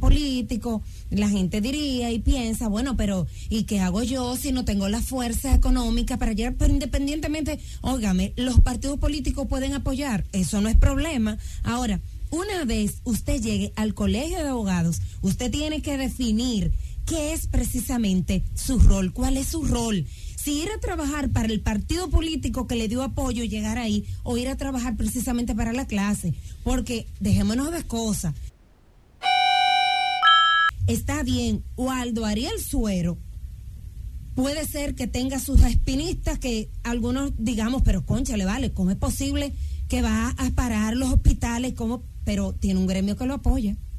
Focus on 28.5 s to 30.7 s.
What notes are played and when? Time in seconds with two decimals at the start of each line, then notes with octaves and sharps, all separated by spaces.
29.22 F#5 G5
30.23 E6 G#6 G7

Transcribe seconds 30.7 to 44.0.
Está bien, Waldo Ariel Suero puede ser que tenga sus espinistas que algunos digamos, pero concha, le vale, ¿cómo es posible que va a parar los hospitales? ¿Cómo? Pero tiene un gremio que lo apoya,